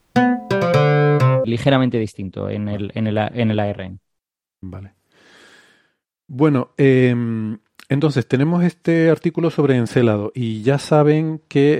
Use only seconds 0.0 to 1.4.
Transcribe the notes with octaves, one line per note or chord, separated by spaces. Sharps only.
B3
G3
F3
D3
C3